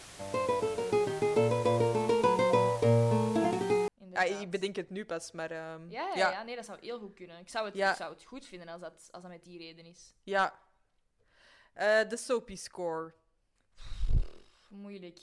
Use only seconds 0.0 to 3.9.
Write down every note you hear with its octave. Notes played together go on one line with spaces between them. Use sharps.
G2
C5
G2 B4
A4
F#3 A#4
G#4
D#3 G4
G#4
A#2 A4
B4
A#2 B4
A#4
A3 A4
A#4
F#3 B4
C5
A#2 B4
A#2 A#4
A3
E4
F#3 F4
F#4
G4
G#4